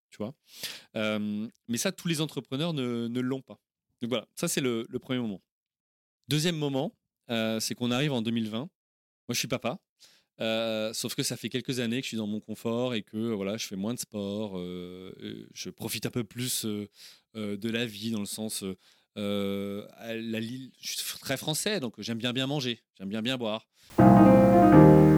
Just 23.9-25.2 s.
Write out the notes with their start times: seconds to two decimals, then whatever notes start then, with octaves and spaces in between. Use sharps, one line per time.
23.98 C2 A#2 F3 D#4
24.17 D#4
24.26 C4
24.52 F4
24.62 D#4
24.72 D#2 D#3 G3 C4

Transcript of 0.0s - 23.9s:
Tu vois euh, mais ça, tous les entrepreneurs ne, ne l'ont pas. Donc voilà, ça c'est le, premier moment. Deuxième moment, c'est qu'on arrive en 2020. Moi, je suis papa. Euh, sauf que ça fait quelques années que je suis dans mon confort et que voilà, je fais moins de sport, euh, je profite un peu plus euh, de la vie dans le sens je suis très français donc j'aime bien bien manger, j'aime bien bien boire